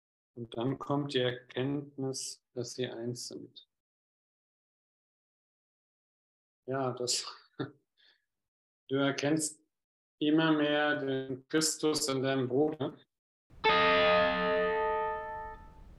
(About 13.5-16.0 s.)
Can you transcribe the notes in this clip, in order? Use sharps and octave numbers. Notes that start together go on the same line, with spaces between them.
A4 D#5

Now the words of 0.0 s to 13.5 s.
und dann kommt die Erkenntnis, dass sie eins sind. Ja, das, du erkennst immer mehr den Christus in deinem Bruder